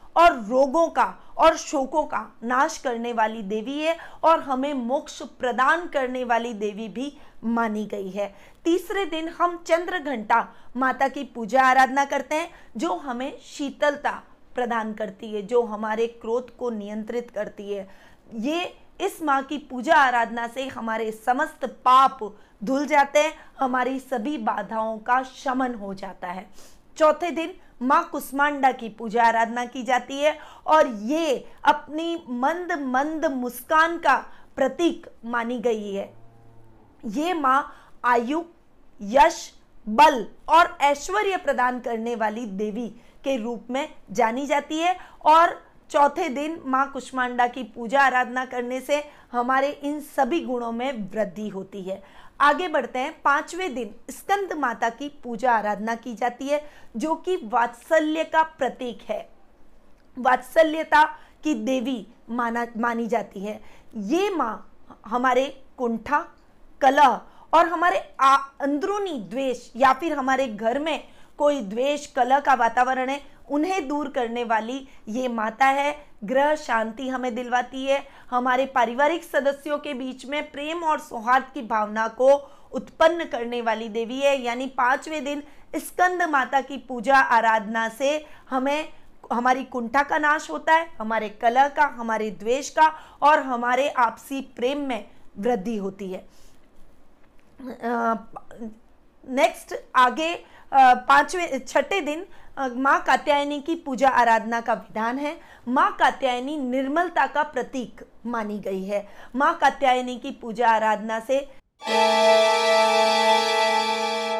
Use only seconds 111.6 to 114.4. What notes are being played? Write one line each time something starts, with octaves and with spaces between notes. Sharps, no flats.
A3 A#4 E5 G#5 A5 D6